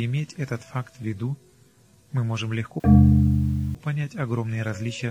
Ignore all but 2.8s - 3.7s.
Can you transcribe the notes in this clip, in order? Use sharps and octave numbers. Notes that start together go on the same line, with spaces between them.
E2 C3 G#3